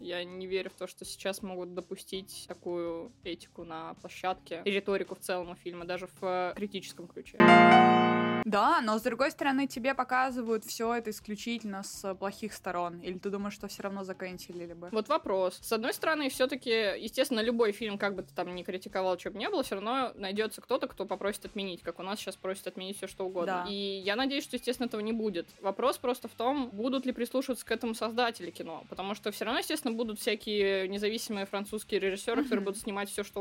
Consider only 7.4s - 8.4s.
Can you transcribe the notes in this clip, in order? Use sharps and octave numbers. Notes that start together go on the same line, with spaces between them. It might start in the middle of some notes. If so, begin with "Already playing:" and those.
Already playing: A#2 F3 G#3
F5
F#5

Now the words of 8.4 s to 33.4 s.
Да, но с другой стороны, тебе показывают все это исключительно с плохих сторон. Или ты думаешь, что все равно заканчивали бы? Вот вопрос. Вопрос. С одной стороны, все-таки, естественно, любой фильм, как бы ты там ни критиковал, что бы не было, все равно найдется кто-то, кто попросит отменить, как у нас сейчас просят отменить все что угодно. Да. И я надеюсь, что, естественно, этого не будет. Вопрос просто в том, будут ли прислушиваться к этому создатели кино. Потому что все равно, естественно, будут всякие независимые французские режиссеры, которые будут снимать все что